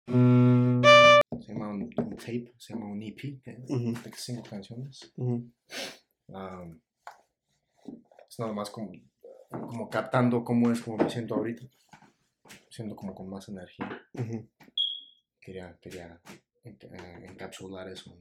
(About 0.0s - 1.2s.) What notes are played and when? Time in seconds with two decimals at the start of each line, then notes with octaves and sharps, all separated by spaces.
0.10 B2
0.85 D5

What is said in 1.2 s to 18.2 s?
se llama un, un tape, se llama un EP, de, ujú, de cinco canciones. ujú. Ah, es nada más como, como captando cómo es como me siento ahorita. Siento como con más energía. Ujú, Quería, quería enca- eh, encapsular eso.